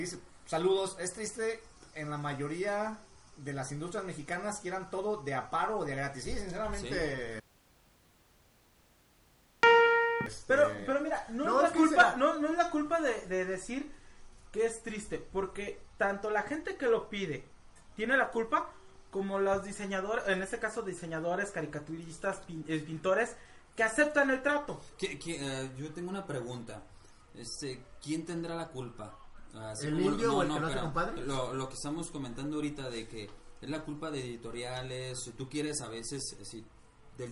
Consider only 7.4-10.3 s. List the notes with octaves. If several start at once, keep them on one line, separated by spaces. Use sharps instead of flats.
A#4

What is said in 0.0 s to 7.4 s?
dice, saludos, es triste en la mayoría de las industrias mexicanas quieran todo de a paro o de gratis. Sí, sinceramente.